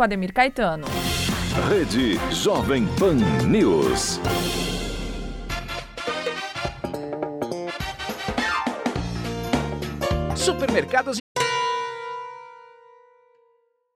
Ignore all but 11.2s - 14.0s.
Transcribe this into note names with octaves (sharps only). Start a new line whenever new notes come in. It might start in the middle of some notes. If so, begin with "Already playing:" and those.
A#4 B4